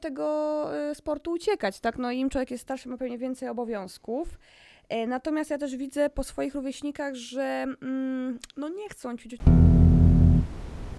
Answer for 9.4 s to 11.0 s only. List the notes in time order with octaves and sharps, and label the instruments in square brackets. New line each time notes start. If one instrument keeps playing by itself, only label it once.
[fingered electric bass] F1 E2